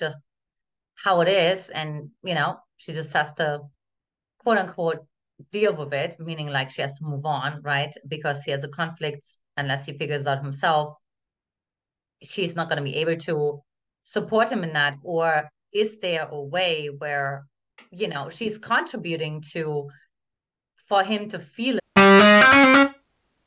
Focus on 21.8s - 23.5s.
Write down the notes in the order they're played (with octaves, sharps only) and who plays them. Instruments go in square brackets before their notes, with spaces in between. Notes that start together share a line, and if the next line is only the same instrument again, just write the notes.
[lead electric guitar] G3
G#3
C4
C#4
C4
C#4